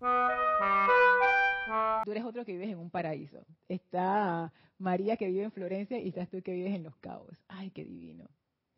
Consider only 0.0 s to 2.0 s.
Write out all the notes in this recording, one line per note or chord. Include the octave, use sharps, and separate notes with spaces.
B3
D#5
G3
B4
G5
A3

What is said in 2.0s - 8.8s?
tú eres otro que vives en un paraíso. Está María que vive en Florencia y estás tú que vives en Los Cabos. Ay, qué divino.